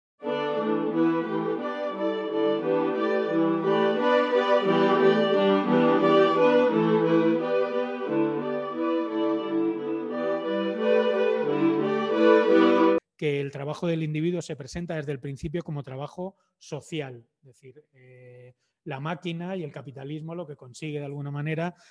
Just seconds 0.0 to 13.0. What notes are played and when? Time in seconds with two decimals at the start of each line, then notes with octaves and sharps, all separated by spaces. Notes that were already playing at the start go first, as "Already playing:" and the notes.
0.23 D3 B3 D4 A4 D5
0.57 E3 A3 D4
0.91 E3 B3 E4 B4
1.26 E3 A3 G4
1.59 B3 D4 G4 D5
1.93 G3 E4 A4 D5
2.27 D3 G3 E4 A4 D5
2.61 E3 B3 D4 G4 B4
2.95 A3 E4 G4 B4 D5
3.29 E3 G3 E4
3.64 A3 G4 B4 D5
3.97 B3 D4 B4 D5
4.31 B3 G4 B4 D5
4.65 E3 G3 B3 G4 D5
4.99 A3 G4 D5
5.33 G3 D4 G4
5.67 E3 G3 B3 D4 G4
6.01 E3 B3 G4 D5
6.35 B3 D4 B4
6.69 E3 A3 E4 A4
7.03 A3 E4 B4
7.37 B3 G4 B4 D5
7.71 B3 G4 B4
8.05 D3 A3 E4
8.40 B3 G4 D5
8.74 B3 E4 B4 D5
9.07 D3 A3 E4 A4 D5
9.41 D3 G3 E4
9.75 D3 B3 E4
10.09 E3 B3 G4 D5
10.44 G3 E4 B4 D5
10.77 A3 G4 B4 D5
11.11 A3 G4 B4
11.45 D3 G3 E4
11.79 A3 G4 D5
12.13 A3 E4 B4 D5
12.47 G3 B3 E4 B4 D5